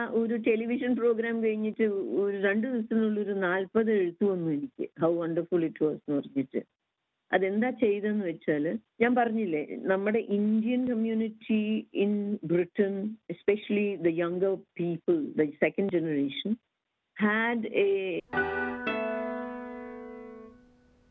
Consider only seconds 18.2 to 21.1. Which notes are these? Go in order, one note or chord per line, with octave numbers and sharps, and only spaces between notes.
E2 B3 G4 F#6
A3 A4 E5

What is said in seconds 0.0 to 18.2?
ഒരു ടെലിവിഷൻ പ്രോഗ്രാം കഴിഞ്ഞിട്ട് ഒരു രണ്ട് ദിവസത്തിനുള്ളിൽ ഒരു നാൽപ്പത് എഴുത്തു വന്നു എനിക്ക്. ഹൗ വണ്ടർഫുൾ ഇറ്റ് വാസ് എന്ന് പറഞ്ഞിട്ട്. അതെന്താ ചെയ്തെന്ന് വെച്ചാൽ ഞാൻ പറഞ്ഞില്ലേ നമ്മുടെ Indian community in Britain especially the younger people the second generation had a